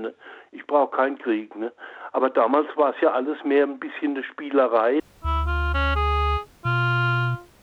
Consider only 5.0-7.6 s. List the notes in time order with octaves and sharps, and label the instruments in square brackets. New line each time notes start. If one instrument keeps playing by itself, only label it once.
[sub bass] D2 [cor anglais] E4
[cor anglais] F4
C#4
G#4
[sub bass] B2 [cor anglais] F4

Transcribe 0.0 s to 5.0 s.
Ne? Ich brauche keinen Krieg. Ne? Aber damals war es ja alles mehr ein bisschen eine Spielerei.